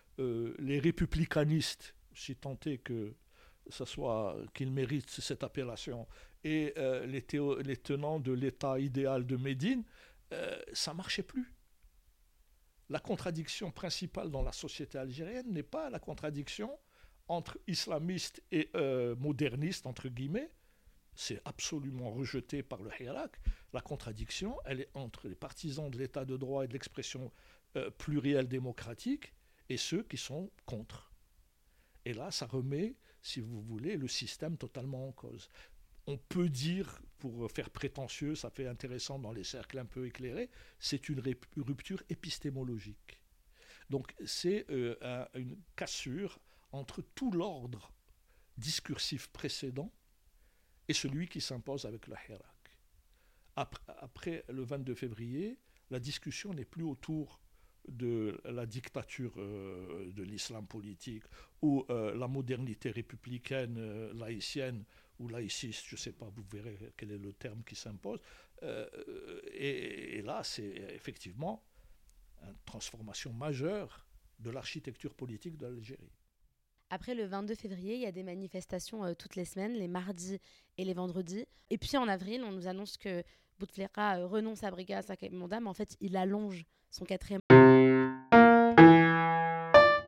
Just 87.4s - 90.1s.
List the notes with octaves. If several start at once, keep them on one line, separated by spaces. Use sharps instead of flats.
C3
A#3
E3
D5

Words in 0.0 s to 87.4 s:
euh, les républicanistes, si tant est que soit qu'ils méritent cette appellation, et euh, les, tenants de l'État idéal de Médine, euh, ça marchait plus. La contradiction principale dans la société algérienne n'est pas la contradiction entre islamistes et euh, modernistes, entre guillemets, c'est absolument rejeté par le Hirak. La contradiction, elle est entre les partisans de l'état de droit et de l'expression euh, plurielle démocratique et ceux qui sont contre. Et là, ça remet, si vous voulez, le système totalement en cause. On peut dire, pour faire prétentieux, ça fait intéressant dans les cercles un peu éclairés, c'est une rupture épistémologique. Donc c'est euh, une cassure entre tout l'ordre discursif précédent et celui qui s'impose avec le Hirak. Après, le 22 février, la discussion n'est plus autour de la dictature euh, de l'islam politique ou euh, la modernité républicaine laïcienne ou laïciste, je ne sais pas, vous verrez quel est le terme qui s'impose. et, là, c'est effectivement une transformation majeure de l'architecture politique de l'Algérie. Après le 22 février, il y a des manifestations euh, toutes les semaines, les mardis et les vendredis. Et puis en avril, on nous annonce que Bouteflika euh, renonce à briguer à sa mandat, mais en fait, il allonge son quatrième